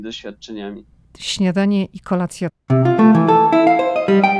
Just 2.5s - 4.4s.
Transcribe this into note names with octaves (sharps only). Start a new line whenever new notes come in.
C3
F4
A3
E3
A4
E4
F5
C5
D#5
G3
G5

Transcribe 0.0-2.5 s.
doświadczeniami śniadanie i kolacja